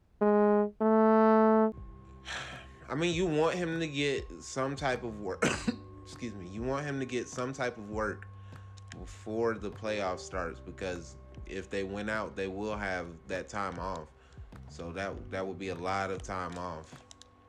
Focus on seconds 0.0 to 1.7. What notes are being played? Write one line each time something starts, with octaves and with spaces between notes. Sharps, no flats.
G#3
A3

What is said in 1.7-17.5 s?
I mean, you want him to get some type of work. Excuse me. You want him to get some type of work before the playoff starts because if they went out, they will have that time off. So that that would be a lot of time off.